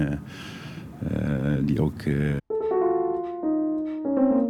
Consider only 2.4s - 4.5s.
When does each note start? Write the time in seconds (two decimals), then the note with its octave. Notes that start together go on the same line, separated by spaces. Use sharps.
2.50 A4
2.60 A4
2.71 F#4
2.81 F4
3.43 D#4
4.05 C#4
4.17 C4
4.30 A#3